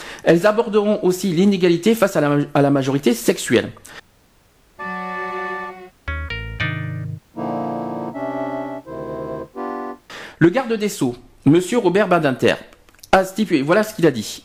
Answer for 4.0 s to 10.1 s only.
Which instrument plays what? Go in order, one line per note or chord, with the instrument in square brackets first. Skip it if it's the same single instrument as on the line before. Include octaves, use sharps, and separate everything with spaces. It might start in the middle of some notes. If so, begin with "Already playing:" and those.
[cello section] F#3 F#4 [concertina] D5 A5
[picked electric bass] D#2 [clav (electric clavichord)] C#4
[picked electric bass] A1 [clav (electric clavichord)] A#4
[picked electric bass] G#2 C3 D#3 [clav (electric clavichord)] D4 D#4 D5
[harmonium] A#2 D3 F3 A#3 D#4 E4
C3 C#4 D4 E5
D2 C3 D#3 E4 C5
B3 D4 F4 G4 B4